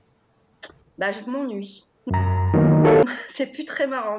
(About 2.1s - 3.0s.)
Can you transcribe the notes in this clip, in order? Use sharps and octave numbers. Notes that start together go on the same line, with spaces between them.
F#2 A#5
D#3 F#3 A#3 B3
F#4 G4 A4 A#4 C#5 F5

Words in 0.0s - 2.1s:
bah je m'ennuie.